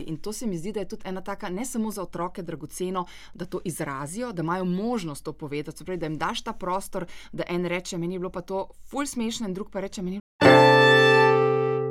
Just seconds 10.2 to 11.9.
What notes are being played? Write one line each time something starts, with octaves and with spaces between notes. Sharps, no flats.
C3 D4 G4 A4 A5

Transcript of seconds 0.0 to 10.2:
In to se mi zdi, da je tudi ena taka, ne samo za otroke, dragoceno, da to izrazijo, da imajo možnost to povedati, torej, da jim daš ta prostor, da en reče, meni je bilo pa to ful smešno, in drug pa reče, meni je